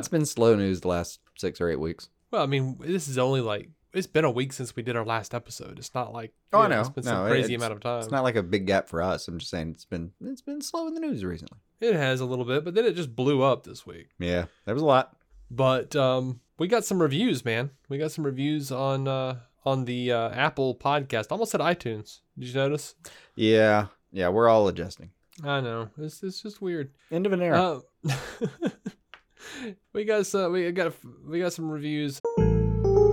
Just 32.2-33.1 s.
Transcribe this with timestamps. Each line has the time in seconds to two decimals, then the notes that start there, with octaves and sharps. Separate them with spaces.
32.25 A#4
32.37 A1 A2 E3 G3 A4
32.84 G4
32.96 G#4